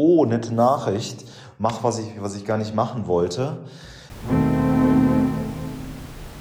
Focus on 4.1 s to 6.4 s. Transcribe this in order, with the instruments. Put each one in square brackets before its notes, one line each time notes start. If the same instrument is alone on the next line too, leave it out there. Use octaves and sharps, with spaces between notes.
[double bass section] D#2 B2 D#3 A3 C4